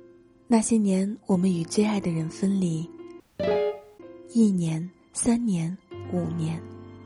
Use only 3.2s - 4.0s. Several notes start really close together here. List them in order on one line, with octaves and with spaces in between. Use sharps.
D5 E5 G#4 G#5 F5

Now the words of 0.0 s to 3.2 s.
那些年，我们与最爱的人分离，